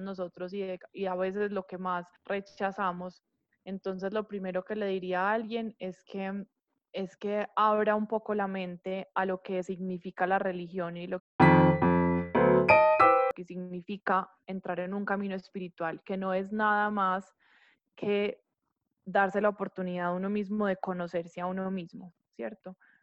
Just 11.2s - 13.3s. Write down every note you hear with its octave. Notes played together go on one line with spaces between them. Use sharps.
F2 D#3 C5 B6
F2
D2 F#3 B3 C5
D#5 A5 D7 D#7
B4 C5 G5 D6 E6 B6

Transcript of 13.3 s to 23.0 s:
que significa entrar en un camino espiritual, que no es nada más que darse la oportunidad a uno mismo de conocerse a uno mismo, ¿cierto?